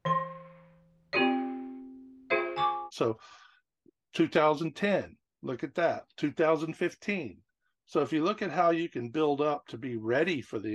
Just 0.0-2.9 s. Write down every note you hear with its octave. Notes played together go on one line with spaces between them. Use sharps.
E3 C6
C4 F4 G4 D5
F4 G#4 C5 E5
G#5 C#6 D6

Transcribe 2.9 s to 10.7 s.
So 2010 look at that 2015 so if you look at how you can build up to be ready for the